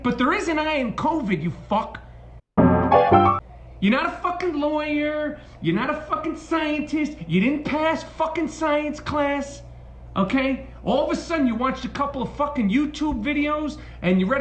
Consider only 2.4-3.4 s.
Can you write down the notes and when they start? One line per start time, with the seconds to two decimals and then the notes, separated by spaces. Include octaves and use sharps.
2.57 A1 F2 B2 F#3
2.91 B4 D5 F5 G5 G#5 C#6
3.11 G2 F4 G5 E6
3.25 C#6 D6